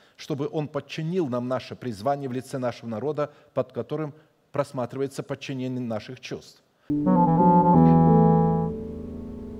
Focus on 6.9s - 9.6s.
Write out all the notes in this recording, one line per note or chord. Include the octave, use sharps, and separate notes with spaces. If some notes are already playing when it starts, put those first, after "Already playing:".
Already playing: D3 D4
F#3 B3
F3
E3
F3 F#3
F3
E2 E3
A3